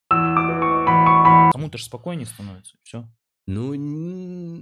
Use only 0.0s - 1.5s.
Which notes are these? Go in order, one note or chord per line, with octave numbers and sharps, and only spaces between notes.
E2 E6
D6
E3
C#6
E2 B5
C#6
E2 B5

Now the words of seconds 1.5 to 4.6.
кому-то же спокойнее становится. Все. Ну,